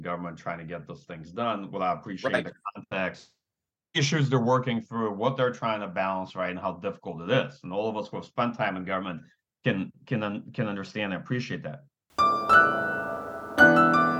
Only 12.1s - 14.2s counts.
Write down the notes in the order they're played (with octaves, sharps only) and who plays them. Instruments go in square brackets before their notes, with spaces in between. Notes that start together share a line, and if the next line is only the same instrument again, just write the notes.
[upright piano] D6
E6
F#6
E3 B3 D4 F#6
E6
D6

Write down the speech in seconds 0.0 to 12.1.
government trying to get those things done without appreciating Right. the context, issues they're working through, what they're trying to balance, right, and how difficult it is. And all of us who have spent time in government can can can understand and appreciate that.